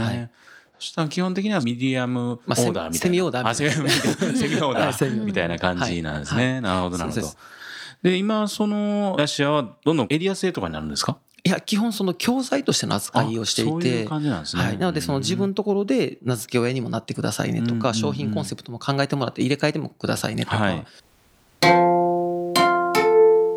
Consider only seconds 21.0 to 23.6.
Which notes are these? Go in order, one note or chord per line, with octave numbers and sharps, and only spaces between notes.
F3
F4
A4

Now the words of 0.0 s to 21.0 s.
はい。そしたら基本的にはミディアムオーダーみたいな。セミオーダー。あセミセミオーダはいセミオーダー。ーみたいな感じなんですね。はい。なるほど、なるほど。で、今、そのラシアはどんどんエリア制とかになるんですか？いや、基本その教材としての扱いをしていて、あそういう感じなんですねはい。なので、その自分のところで名付け親にもなってくださいねとか、商品コンセプトも考えてもらって入れ替えてもくださいねとかはい、